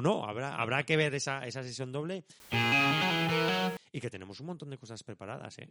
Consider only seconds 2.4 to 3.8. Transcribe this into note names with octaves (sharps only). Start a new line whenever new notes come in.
A#2 G#4
C#3
D#3
F#3
E3
E3 A#4
F#3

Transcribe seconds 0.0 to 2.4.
no. Habrá, habrá que ver esa, esa sesión doble